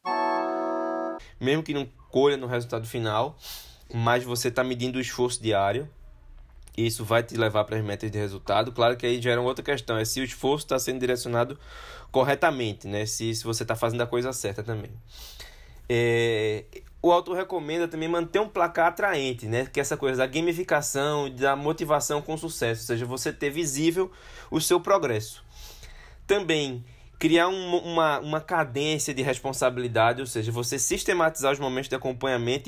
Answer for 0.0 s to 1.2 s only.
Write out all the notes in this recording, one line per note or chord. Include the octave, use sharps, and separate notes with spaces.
F#3 B3 E4 A5 C#6